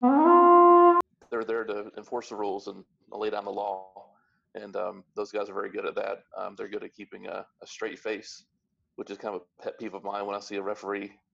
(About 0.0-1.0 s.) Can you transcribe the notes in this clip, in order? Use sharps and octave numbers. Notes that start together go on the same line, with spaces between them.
B3
C#4
D#4
F4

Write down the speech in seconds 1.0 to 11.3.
they're there to enforce the rules and lay down the law, and um, those guys are very good at that. Um, they're good at keeping a, a straight face, which is kind of a pet peeve of mine when I see a referee